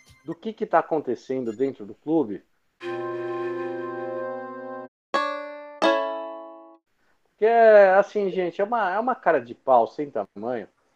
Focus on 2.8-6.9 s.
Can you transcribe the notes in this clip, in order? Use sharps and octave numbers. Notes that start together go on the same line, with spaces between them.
B2 C4 F4 C5
D4 C#5
C#4 E4 A4